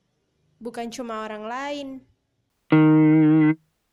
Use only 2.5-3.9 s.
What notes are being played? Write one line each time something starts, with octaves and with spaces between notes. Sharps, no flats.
D#3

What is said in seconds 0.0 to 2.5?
Bukan cuma orang lain,